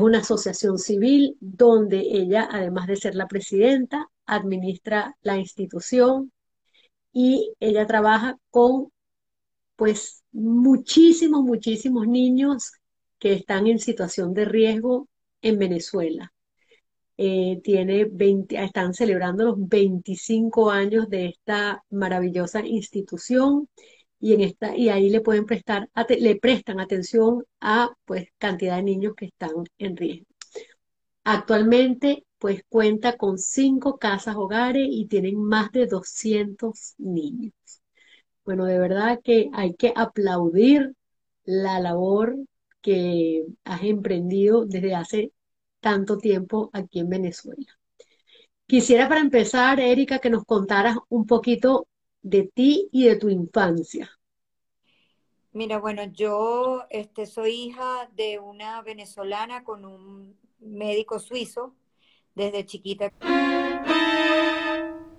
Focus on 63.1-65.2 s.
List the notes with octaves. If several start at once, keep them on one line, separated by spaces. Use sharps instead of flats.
C4 C#4 F4
D#4 E4 D#5 A5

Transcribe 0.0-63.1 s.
una asociación civil donde ella, además de ser la presidenta, administra la institución y ella trabaja con pues muchísimos, muchísimos niños que están en situación de riesgo en Venezuela. Eh, tiene 20, están celebrando los 25 años de esta maravillosa institución y, en esta, y ahí le pueden prestar, le prestan atención a pues cantidad de niños que están en riesgo. Actualmente pues cuenta con cinco casas hogares y tienen más de 200 niños. Bueno, de verdad que hay que aplaudir la labor que has emprendido desde hace tanto tiempo aquí en Venezuela. Quisiera para empezar, Erika, que nos contaras un poquito de ti y de tu infancia. Mira, bueno, yo este, soy hija de una venezolana con un médico suizo. Desde chiquita